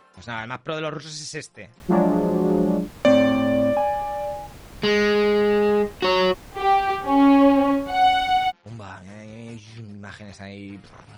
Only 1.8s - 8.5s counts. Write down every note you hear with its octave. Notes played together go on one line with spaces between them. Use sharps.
F3 F#3 G#3 D4
A2 C4 C#5 D5
G#5
G#3
F#4 C#5
G4
C#4
F#5